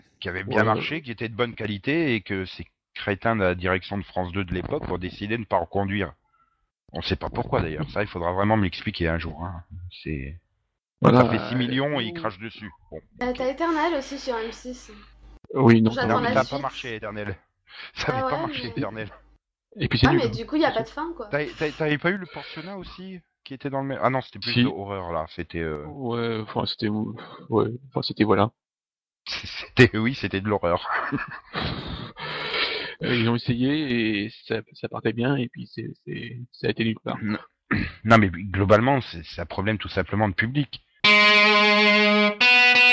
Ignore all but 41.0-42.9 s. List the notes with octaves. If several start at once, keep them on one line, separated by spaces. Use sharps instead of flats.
G#3
B3
B3